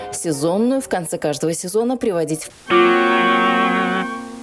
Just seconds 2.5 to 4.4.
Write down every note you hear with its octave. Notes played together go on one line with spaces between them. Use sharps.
F#3 A#3 C4 F4 G5 C#6 D6